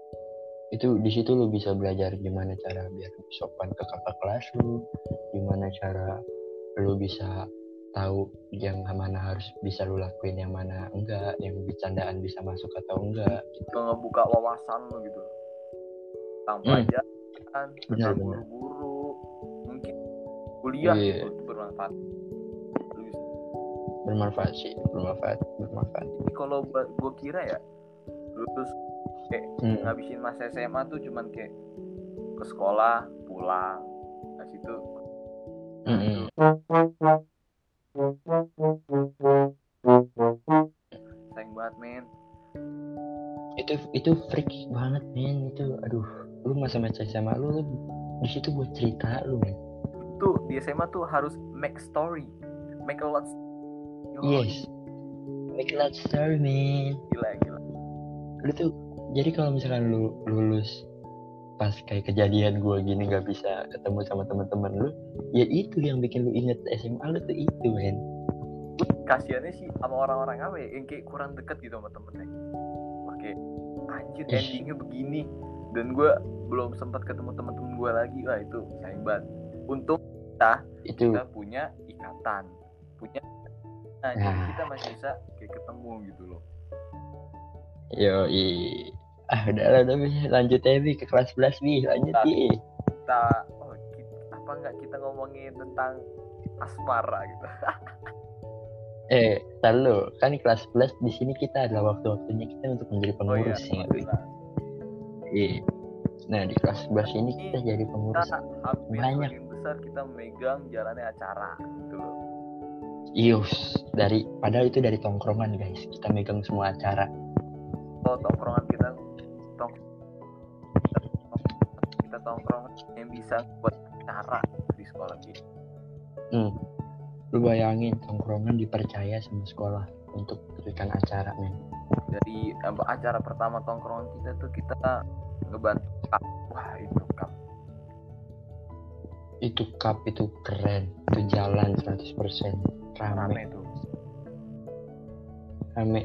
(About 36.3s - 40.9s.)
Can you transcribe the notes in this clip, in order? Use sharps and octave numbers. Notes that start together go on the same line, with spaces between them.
D#3
E3
D#3
C#3
E3
D#3
C#3
C#3
B2
A#2
D#3